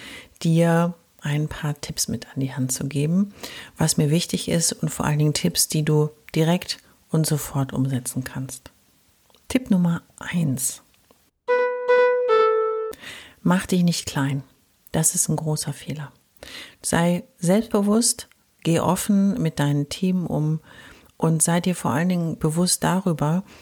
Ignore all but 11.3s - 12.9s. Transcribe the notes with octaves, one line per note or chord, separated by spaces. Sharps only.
B4
B4
A4